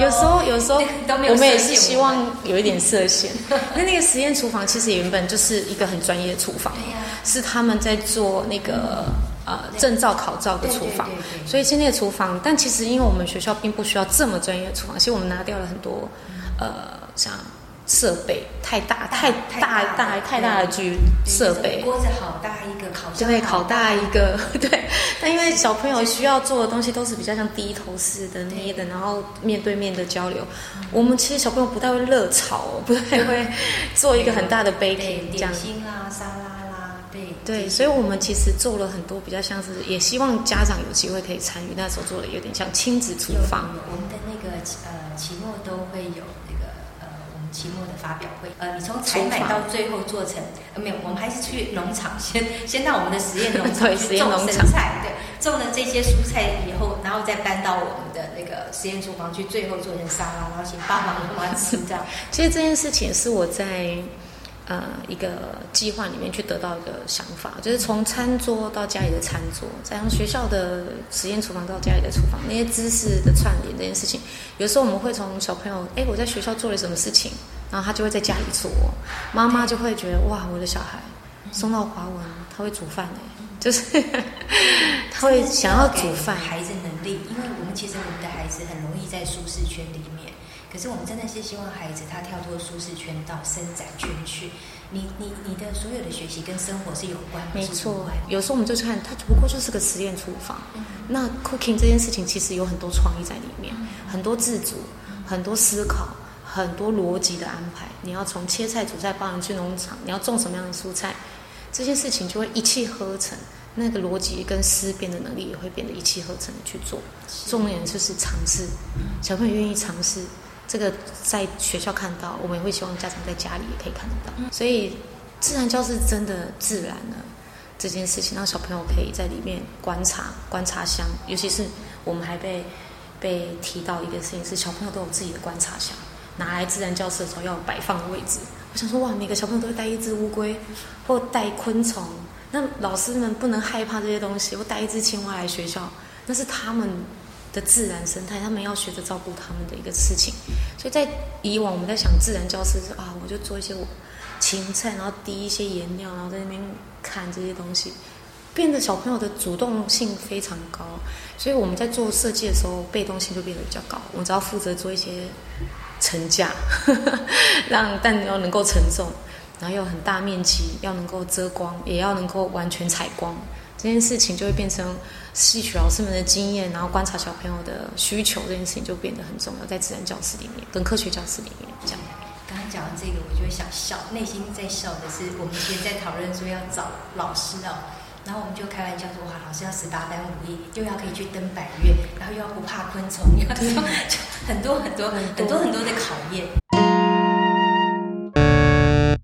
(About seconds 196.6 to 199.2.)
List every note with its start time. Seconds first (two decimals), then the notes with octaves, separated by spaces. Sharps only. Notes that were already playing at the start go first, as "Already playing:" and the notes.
196.73 F#3 G#3 F4 A#5
198.36 D#1 B1 A#2 D3 C#5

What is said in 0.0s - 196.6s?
有时候，有时候我们也是希望有一点设限。那那个实验厨房其实原本就是一个很专业的厨房，是他们在做那个呃证照考照的厨房。所以现在的厨房，但其实因为我们学校并不需要这么专业的厨房，其实我们拿掉了很多呃像设备太大太大大太大的居设备。锅子好大一个，烤箱对，好烤大一个， 对。但因为小朋友需要做的东西都是比较像低头式的捏的，然后面对面的交流。我们其实小朋友不太会热炒哦， 不太会 做一个很大的对 baking 这样点。心啦、沙拉啦，对对，所以我们其实做了很多比较像是，也希望家长有机会可以参与。那时候做的有点像亲子厨有房，我们的那个呃期末都会有期末的发表会，呃你从采买到最后做成，呃没有，我们还是去农场 先先到我们的实验农场去种生菜，对，种了这些蔬菜以后，然后再搬到我们的那个实验厨房去，最后做成沙拉，然后请爸爸妈妈吃这样。其实这件事情是我在呃一个计划里面去得到一个想法，就是从餐桌到家里的餐桌，再从学校的实验厨房到家里的厨房，那些知识的串联这件事情，有时候我们会从小朋友，哎，我在学校做了什么事情，然后他就会在家里做，妈妈就会觉得哇，我的小孩送到华文，他会煮饭哎，就是他会想要煮饭，孩子能力，因为我们其实我们的孩子很容易在舒适圈里面，可是我们真的是希望孩子他跳脱舒适圈到伸展圈去。你你你的所有的学习跟生活是有关，不是无没错关，有时候我们就看它不过就是个实验厨房。那 cooking 这件事情其实有很多创意在里面，很多自主，很多思考，很多逻辑的安排。你要从切菜、煮菜，帮人去农场，你要种什么样的蔬菜，这件事情就会一气呵成。那个逻辑跟思辨的能力也会变得一气呵成的去做。重点就是尝试，小朋友愿意尝试，这个在学校看到，我们也会希望家长在家里也可以看得到。所以自然教室真的自然了这件事情，让小朋友可以在里面观察观察箱，尤其是我们还被被提到一个事情是，小朋友都有自己的观察箱，拿来自然教室的时候要摆放的位置。我想说，哇，每个小朋友都会带一只乌龟，或带昆虫，那老师们不能害怕这些东西，或带一只青蛙来学校，那是他们的自然生态，他们要学着照顾他们的一个事情。所以在以往我们在想自然教室是啊，我就做一些我芹菜，然后滴一些颜料，然后在那边看这些东西，变得小朋友的主动性非常高。所以我们在做设计的时候，被动性就变得比较高。我只要负责做一些层架，让但要能够承重，然后又很大面积，要能够遮光，也要能够完全采光。这件事情就会变成戏曲老师们的经验，然后观察小朋友的需求，这件事情就变得很重要，在自然教室里面跟科学教室里面这样。刚刚讲到这个，我就会想笑，内心在笑的是，我们以前在讨论说要找老师哦，然后我们就开玩笑说，哇，老师要十八般武艺，又要可以去登百岳，然后又要不怕昆虫，又要就很多很多很多很多的考验，